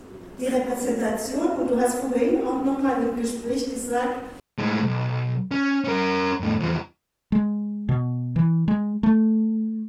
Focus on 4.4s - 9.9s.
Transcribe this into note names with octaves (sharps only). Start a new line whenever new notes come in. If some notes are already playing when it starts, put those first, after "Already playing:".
A2 G#3
B1
C#4
C#4 A#4
F2 A2
E2 F3
G#3
B2
E3
G#3
A3